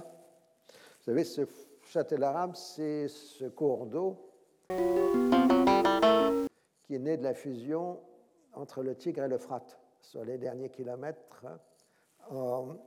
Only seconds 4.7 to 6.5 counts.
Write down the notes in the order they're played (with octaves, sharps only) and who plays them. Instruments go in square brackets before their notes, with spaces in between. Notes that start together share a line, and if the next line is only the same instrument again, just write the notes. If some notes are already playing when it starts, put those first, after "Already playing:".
Already playing: [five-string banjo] F#3
[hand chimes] F4
G4
B3
[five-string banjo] F3 [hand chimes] C4
[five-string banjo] F#3 [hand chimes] F4
[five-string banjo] G3 [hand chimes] A4
[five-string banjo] G3 [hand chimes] E4
[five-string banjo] A3 [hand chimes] A#4
[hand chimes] C#4